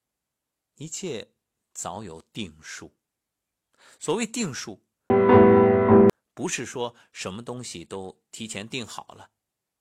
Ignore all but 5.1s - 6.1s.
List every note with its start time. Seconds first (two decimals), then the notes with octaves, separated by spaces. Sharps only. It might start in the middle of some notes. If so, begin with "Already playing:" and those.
Already playing: A2 G3 B3
5.29 A2 G3 B3
5.89 A2 G3 B3